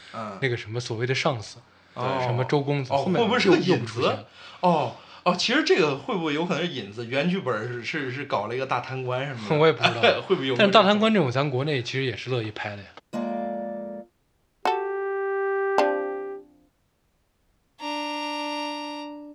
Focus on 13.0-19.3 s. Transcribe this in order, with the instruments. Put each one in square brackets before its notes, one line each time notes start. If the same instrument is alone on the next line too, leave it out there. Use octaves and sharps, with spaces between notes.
[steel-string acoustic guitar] F2 G#3 A#3 A4 D5
[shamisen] F#4 A4 [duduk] G4
[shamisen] F3 C4 D4
[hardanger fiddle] D4 A#5